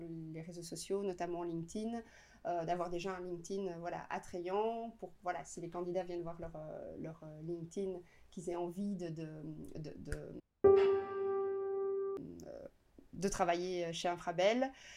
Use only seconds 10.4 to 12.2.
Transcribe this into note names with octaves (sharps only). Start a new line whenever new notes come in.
G4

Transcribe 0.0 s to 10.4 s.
réseaux sociaux, notamment LinkedIn, d'avoir déjà un LinkedIn voilà, attrayant pour, voilà, si les candidats viennent voir leur, LinkedIn, qu'ils aient envie de,